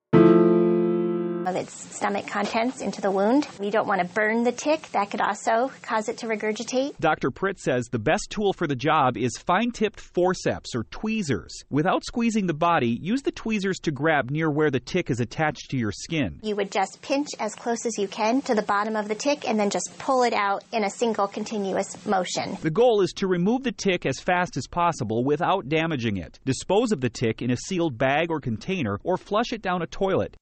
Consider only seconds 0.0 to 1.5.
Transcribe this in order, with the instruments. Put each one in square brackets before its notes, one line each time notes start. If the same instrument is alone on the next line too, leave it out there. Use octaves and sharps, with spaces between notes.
[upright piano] F3 A3 E4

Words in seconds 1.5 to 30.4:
of its stomach contents into the wound. You don't want to burn the tick. That could also cause it to regurgitate. Dr. Pritt says the best tool for the job is fine tipped forceps or tweezers. Without squeezing the body, use the tweezers to grab near where the tick is attached to your skin. You would just pinch as close as you can to the bottom of the tick and then just pull it out in a single continuous motion. The goal is to remove the tick as fast as possible without damaging it. Dispose of the tick in a sealed bag or container or flush it down a toilet.